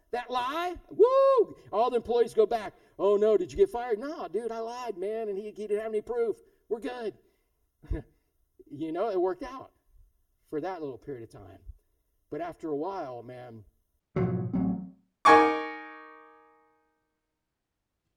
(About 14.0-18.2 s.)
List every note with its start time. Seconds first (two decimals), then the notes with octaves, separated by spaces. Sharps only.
14.16 G#2 B2 F3 F#3
14.53 A1 F#3 C4
15.25 D#4 A#4 G#5 C#6 D6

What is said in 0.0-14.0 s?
That lie, woo! All the employees go back. Oh no, did you get fired? No, dude, I lied, man, and he, he didn't have any proof. We're good. you know, it worked out for that little period of time. But after a while, man,